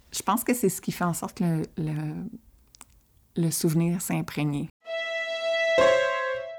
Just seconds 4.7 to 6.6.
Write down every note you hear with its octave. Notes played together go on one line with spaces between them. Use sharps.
E5
C5 C#5